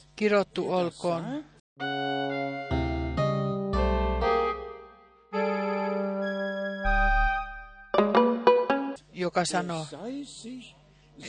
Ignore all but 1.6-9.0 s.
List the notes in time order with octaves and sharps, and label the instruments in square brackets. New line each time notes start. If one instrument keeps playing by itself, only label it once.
[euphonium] C#3 [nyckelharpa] F#5
[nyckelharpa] F5
[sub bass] D2 [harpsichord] C3 [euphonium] E4
[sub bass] C#3 [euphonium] G3 [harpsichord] C#4 D#5
[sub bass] B1 [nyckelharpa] A3 C5 [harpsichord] D5
[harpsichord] A#3 [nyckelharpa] G4 G#4
[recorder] G3 [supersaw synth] G#4 A4 D7
[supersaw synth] G#6
[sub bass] D1 [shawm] G5 [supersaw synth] D#6
[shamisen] G#3 D5
A#3 B4
B4
C#4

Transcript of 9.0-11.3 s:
joka er sanoo,